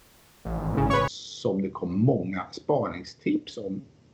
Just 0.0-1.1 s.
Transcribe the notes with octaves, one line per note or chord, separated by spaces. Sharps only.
A1
G#1
A1 C#3
B4 C#5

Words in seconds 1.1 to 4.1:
som det kom många spaningstips om